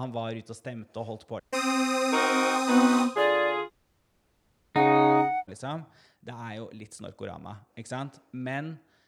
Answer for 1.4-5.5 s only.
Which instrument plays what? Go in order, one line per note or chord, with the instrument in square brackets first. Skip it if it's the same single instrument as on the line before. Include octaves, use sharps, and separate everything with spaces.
[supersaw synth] C4 D#6
[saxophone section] D#4 F#4 A#4
[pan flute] B3 [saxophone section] D#4 F#4 B4
[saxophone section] D3 F4 G#4 [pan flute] D5
[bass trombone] C#3 [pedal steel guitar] D#4 [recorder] F#5